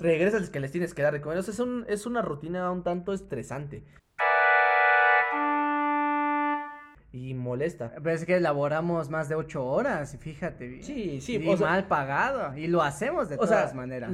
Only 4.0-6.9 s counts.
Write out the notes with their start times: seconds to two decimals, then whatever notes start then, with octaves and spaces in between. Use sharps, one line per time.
4.19 A#4 B4 D5 E5 F#5 G#5
5.32 D4